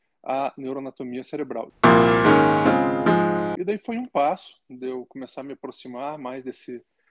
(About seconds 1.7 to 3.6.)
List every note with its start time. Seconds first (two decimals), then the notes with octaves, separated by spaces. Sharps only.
1.84 C2 A#2 F3 A#3
2.25 G#2 D#3 A#3 C#4
2.65 C#3 G#3 C4 F4
3.06 G#2 F3 G#3